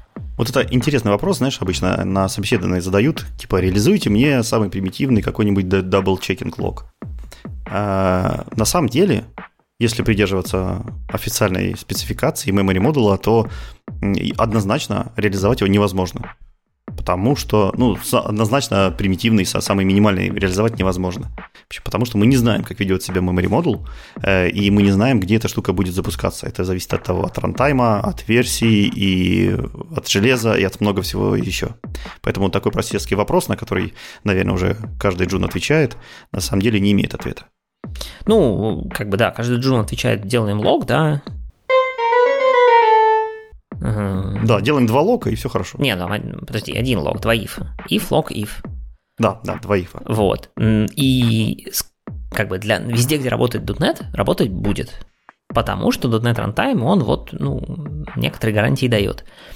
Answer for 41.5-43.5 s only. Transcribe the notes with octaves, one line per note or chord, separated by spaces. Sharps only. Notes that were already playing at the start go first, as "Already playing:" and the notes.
C5
A#4
B4
C#5
C5
B4
A#4
A4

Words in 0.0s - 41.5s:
Вот это интересный вопрос, знаешь, обычно на собеседовании задают, типа, реализуйте мне самый примитивный какой-нибудь double-checking лог. А, на самом деле, если придерживаться официальной спецификации memory модула, то однозначно реализовать его невозможно. Потому что, ну, однозначно примитивный, самый минимальный реализовать невозможно. Потому что мы не знаем, как ведет себя memory модул, э, и мы не знаем, где эта штука будет запускаться. Это зависит от того, от рантайма, от версии, и от железа, и от много всего еще. Поэтому такой просветский вопрос, на который, наверное, уже каждый джун отвечает, на самом деле не имеет ответа. Ну, как бы да, каждый джун отвечает, делаем лог, да.